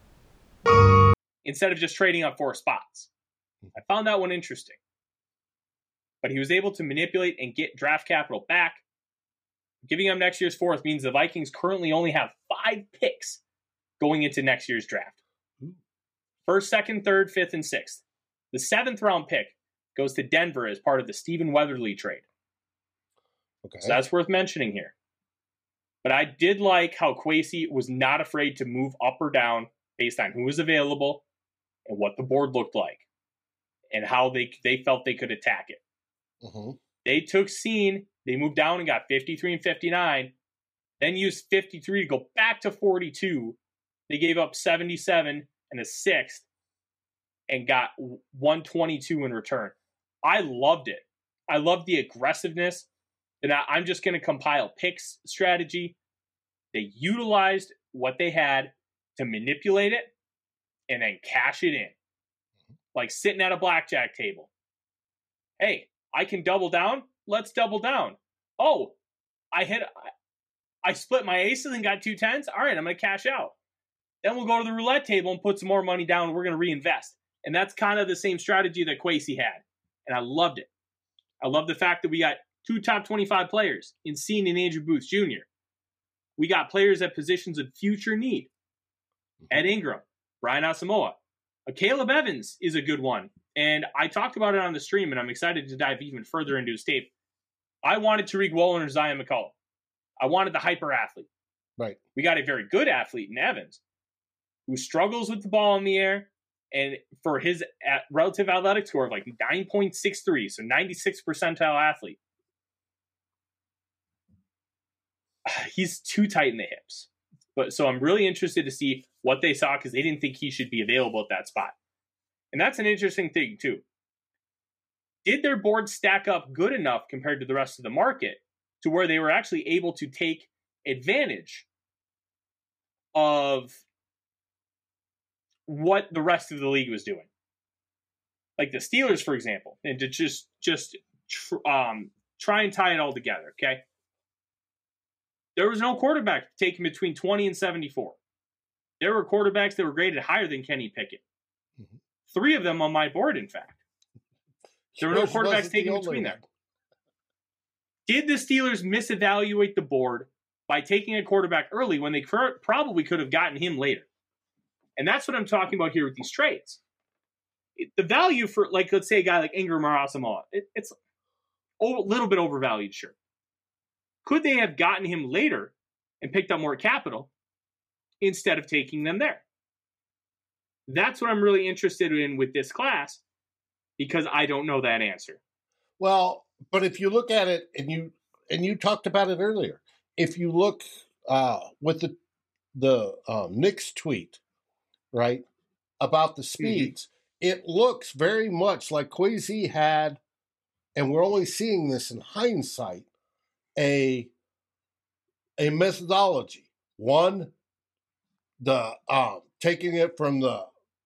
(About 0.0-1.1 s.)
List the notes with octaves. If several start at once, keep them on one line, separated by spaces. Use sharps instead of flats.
D2 G2 A#4 C#6 D#6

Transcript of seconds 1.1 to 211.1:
instead of just trading up four spots. I found that one interesting. But he was able to manipulate and get draft capital back. Giving him next year's fourth means the Vikings currently only have five picks going into next year's draft first, second, third, fifth, and sixth. The seventh round pick goes to Denver as part of the Stephen Weatherly trade. Okay. So that's worth mentioning here. But I did like how Kwesi was not afraid to move up or down based on who was available and what the board looked like and how they they felt they could attack it. hmm They took Cine, they moved down and got 53 and 59, then used 53 to go back to 42. They gave up 77 and a sixth and got 122 in return. I loved it. I loved the aggressiveness. And I, I'm just going to compile picks strategy. They utilized what they had to manipulate it and then cash it in. Like sitting at a blackjack table. Hey, I can double down. Let's double down. Oh, I hit, I, split my aces and got two tens. All right, I'm going to cash out. Then we'll go to the roulette table and put some more money down. We're going to reinvest. And that's kind of the same strategy that Kwesi had. And I loved it. I love the fact that we got two top 25 players in Cine and Andrew Booth Jr. We got players at positions of future need. Ed Ingram, Brian Asamoah. Uh, Caleb Evans is a good one. And I talked about it on the stream, and I'm excited to dive even further into his tape. I wanted Tariq Woolen or Zion McCollum. I wanted the hyper athlete. Right. We got a very good athlete in Evans who struggles with the ball in the air. And for his at- relative athletic score of like 9.63, so 96 percentile athlete, he's too tight in the hips. But so I'm really interested to see what they saw because they didn't think he should be available at that spot. And that's an interesting thing, too. Did their board stack up good enough compared to the rest of the market to where they were actually able to take advantage of what the rest of the league was doing? Like the Steelers, for example, and to just just tr- um, try and tie it all together. Okay, there was no quarterback taken between 20 and 74. There were quarterbacks that were graded higher than Kenny Pickett. Mhm. Three of them on my board, in fact. There were no quarterbacks wasn't the taken between there. Did the Steelers misevaluate the board by taking a quarterback early when they cur- probably could have gotten him later? And that's what I'm talking about here with these trades. It- the value for, like, let's say a guy like Ingram or Asamoah, it, it's a little bit overvalued, sure. Could they have gotten him later and picked up more capital instead of taking them there? That's what I'm really interested in with this class because I don't know that answer. Well, but if you look at it, and you and you talked about it earlier, if you look uh, with the the um, Knicks tweet, right about the speeds, it looks very much like Kwesi had, and we're only seeing this in hindsight, a a methodology. One, the um, taking it from the